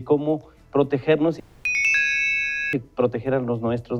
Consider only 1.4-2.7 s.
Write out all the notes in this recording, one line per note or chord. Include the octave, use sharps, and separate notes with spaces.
D#7
C#7
E7
G#6